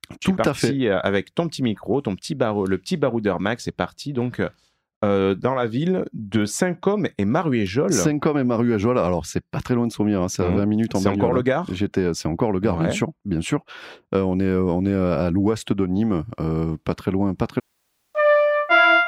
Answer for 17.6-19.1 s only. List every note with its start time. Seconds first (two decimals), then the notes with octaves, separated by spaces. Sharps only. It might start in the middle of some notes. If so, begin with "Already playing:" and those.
18.16 D5
18.70 E4 F5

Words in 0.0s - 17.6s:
Tu es Tout à parti, euh, avec ton petit micro, ton petit barreau, le petit baroudeur Max est parti donc euh, dans la ville de Saint-Côme et Maruéjol. Saint-Côme et Maruéjol, alors c'est pas très loin de Sommières, hein, c'est à Mhm. 20 minutes en C'est encore le. Gard J'étais, c'est encore le Gard, bien sûr, bien sûr. Euh, on est, on est à l'ouest de Nîmes, euh, pas très loin, pas très